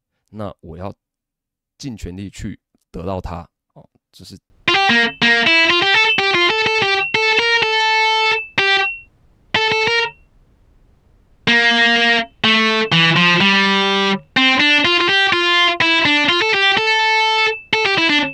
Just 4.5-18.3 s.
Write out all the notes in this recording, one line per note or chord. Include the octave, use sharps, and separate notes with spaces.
F4
G4
A#3
A#3
E4
F4
G4
A4
G4
F4
A4
A4
G4
A4
A#4
A4
G4
A4
A4
A#4
A#3
A3
E3
F3
G3
C4
D4
F4
F4
G4
F4
E4
D4
F4
A4
G4
A4
A4
G4
E4
D4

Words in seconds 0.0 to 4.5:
那我要尽全力去得到它哦，就是。